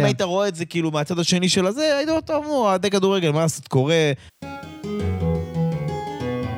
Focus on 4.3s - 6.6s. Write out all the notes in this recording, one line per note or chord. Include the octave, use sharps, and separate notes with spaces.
C#4
D#4
G#3
F#2
E2
F#4
E3
D2
G#4
D4
B2
A2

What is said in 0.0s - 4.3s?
היית רואה את זה כאילו מהצד השני של הזה, היית אומר, טוב, נו, אוהדי כדורגל, מה לעשות, קורה,